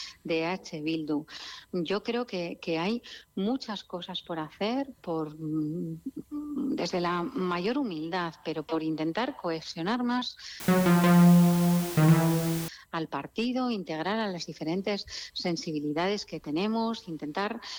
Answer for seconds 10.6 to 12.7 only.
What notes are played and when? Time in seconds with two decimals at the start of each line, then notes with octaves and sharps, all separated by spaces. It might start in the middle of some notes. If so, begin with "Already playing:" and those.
10.68 F#3
10.86 F3
11.04 F3
11.97 D#3
12.08 E3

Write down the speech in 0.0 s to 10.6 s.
de H. Bildu. Yo creo que, que hay muchas cosas por hacer, por desde la mayor humildad, pero por intentar cohesionar más